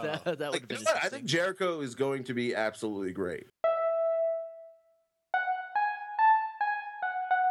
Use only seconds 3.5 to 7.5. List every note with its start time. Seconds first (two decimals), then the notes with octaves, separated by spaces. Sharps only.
3.64 E5
5.34 F#5
5.75 G#5
6.19 A5
6.61 G#5
7.03 F#5
7.31 F#5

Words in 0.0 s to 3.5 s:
that, that would Like, have been you know what? I think Jericho is going to be absolutely great.